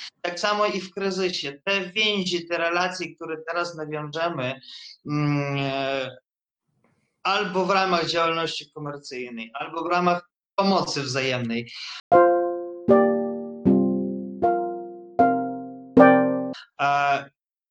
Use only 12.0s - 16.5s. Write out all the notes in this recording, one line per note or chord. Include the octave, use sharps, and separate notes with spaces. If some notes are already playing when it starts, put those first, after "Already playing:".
F4 C5 F5
A#3 G4 D5
G3 C4 F4 C5
F4 A#4 F5
C4 A#4 F5
C4 A#4 D5 G5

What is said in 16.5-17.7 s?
E,